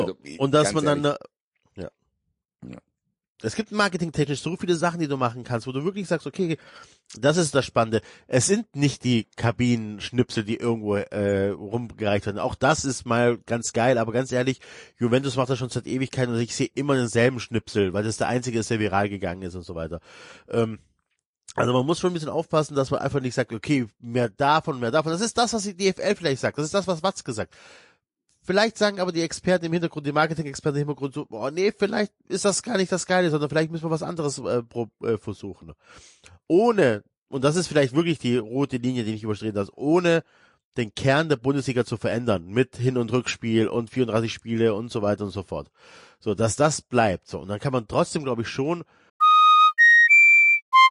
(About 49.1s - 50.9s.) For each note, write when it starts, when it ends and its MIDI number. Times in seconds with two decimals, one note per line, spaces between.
49.21 49.68 87
49.79 50.09 94
50.09 50.55 98
50.73 50.86 84